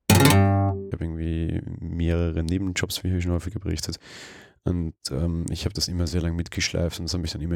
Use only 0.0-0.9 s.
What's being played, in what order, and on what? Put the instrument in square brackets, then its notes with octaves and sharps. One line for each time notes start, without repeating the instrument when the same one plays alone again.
[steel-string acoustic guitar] A2
A#2
C#3
D3
G2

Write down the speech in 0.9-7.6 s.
habe irgendwie mehrere Nebenjobs, wie hier schon häufig berichtet. Und ähm, ich habe das immer sehr lang mitgeschleift und das hat mich dann immer